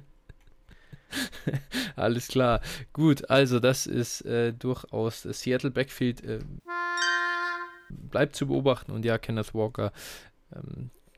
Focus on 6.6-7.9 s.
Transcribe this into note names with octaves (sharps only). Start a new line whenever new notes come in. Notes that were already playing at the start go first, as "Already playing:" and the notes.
F4
G6 A#6